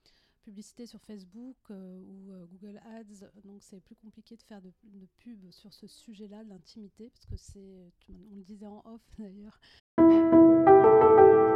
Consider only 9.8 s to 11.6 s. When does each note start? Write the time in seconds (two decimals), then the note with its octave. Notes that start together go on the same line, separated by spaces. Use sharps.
9.98 E4
10.32 E4
10.67 G4
10.84 A4
11.01 A4
11.18 G4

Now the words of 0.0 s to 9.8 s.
publicité sur Facebook euh, ou euh, Google Ads. Donc c'est plus compliqué de faire de, de pub sur ce sujet-là, l'intimité, parce que c'est, on le disait en off d'ailleurs,